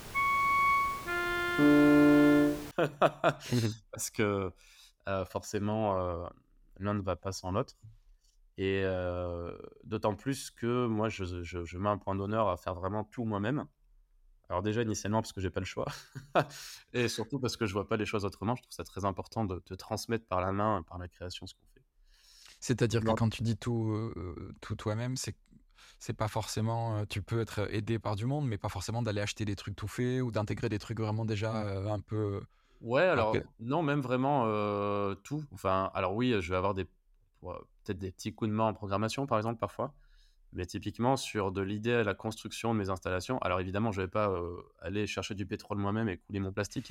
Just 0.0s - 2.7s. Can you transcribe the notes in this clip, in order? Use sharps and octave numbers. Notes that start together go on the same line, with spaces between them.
C#6
F4
D3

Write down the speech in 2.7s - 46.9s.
Parce que euh, forcément, euh, l'un ne va pas sans l'autre. Et euh, d'autant plus que moi, je, je, mets un point d'honneur à faire vraiment tout moi-même. Alors déjà, initialement, parce que j'ai pas le choix. et surtout parce que je vois pas les choses autrement. Je trouve ça très important de, te transmettre par la main, par la création, ce qu'on fait. C'est-à-dire que quand tu dis tout, tout toi-même, c'est c'est pas forcément. Euh, tu peux être aidé par du monde, mais pas forcément d'aller acheter des trucs tout faits ou d'intégrer des trucs vraiment déjà euh, un peu. Ouais, alors non, même vraiment euh, tout. Enfin, alors oui, je vais avoir des peut-être des petits coups de main en programmation, par exemple, parfois. Mais typiquement, sur de l'idée à la construction de mes installations, alors évidemment, je vais pas aller chercher du pétrole moi-même et couler mon plastique.